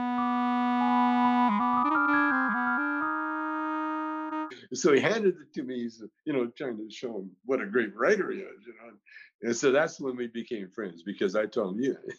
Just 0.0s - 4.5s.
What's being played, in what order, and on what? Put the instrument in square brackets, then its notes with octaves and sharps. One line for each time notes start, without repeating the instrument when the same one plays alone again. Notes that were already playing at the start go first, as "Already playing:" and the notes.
Already playing: [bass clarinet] B3
[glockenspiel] D6
G#5
B5
B5
[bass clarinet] G#3
[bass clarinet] B3 [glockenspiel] D6
[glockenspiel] D6
D#6
[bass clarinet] D4
D#4
[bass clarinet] D4 [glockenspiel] F6
[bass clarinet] D4
[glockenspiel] G#6
[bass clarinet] C4 [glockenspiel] G6
[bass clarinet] G#3
B3
[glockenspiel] F6
[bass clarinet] D4
[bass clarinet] D#4 [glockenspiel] D#6
[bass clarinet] D#4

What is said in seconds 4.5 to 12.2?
so he handed it to me. He's, you know, trying to show him what a great writer he is. You know, and so that's when we became friends because I told him, you,